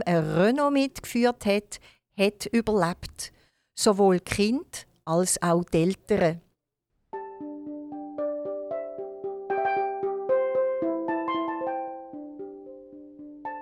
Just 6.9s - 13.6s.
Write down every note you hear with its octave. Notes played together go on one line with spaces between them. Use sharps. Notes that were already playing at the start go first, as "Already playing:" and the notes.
G4 A5
D4
D4
D4 G5
D4 D5
G4 D5
C5 E5
G4
G4
G4 G5
E5
G5
G4
G4
C5
C5
E4
E4 A5
C6
E4
A5
C5
G5
C5
D4
G4
C5
D4
D4
C5 A5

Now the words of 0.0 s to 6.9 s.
ein Renault mitgeführt hat, hat überlebt. Sowohl Kind als auch die Eltern.